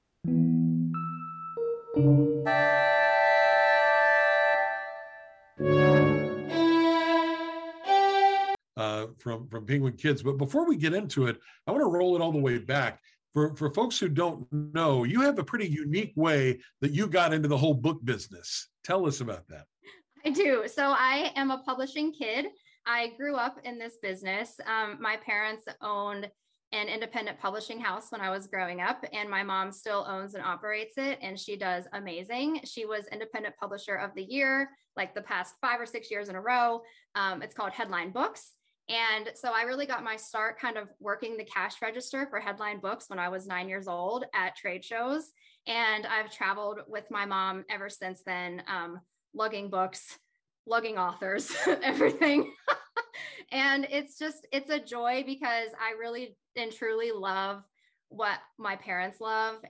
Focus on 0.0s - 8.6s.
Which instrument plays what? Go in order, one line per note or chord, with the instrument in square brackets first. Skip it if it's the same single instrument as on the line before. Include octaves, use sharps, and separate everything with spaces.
[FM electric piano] E3 B3
E6
A#4
C#3 D4 A#4
[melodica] D5 E5 G5 A5
[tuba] D2 [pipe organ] G#2 D3 C#5
[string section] E4
G4